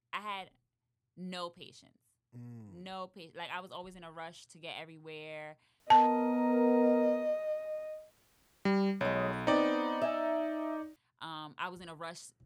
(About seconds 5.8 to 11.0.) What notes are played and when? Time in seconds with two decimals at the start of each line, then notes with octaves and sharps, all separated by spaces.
5.90 B3 A#4 D#5 A5
8.65 G3
9.01 B1 F#3 G#3
9.47 B3 C4 D#4 D5
10.02 E5 G#5